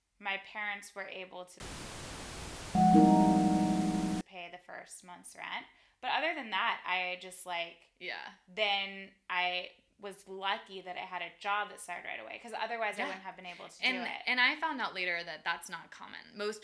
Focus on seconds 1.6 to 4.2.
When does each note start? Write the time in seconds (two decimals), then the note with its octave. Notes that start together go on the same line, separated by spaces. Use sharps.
2.75 F3 G#3 F#5
2.93 G3 A#3 C4 D#4 E4 A#4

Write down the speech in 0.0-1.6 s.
my parents were able to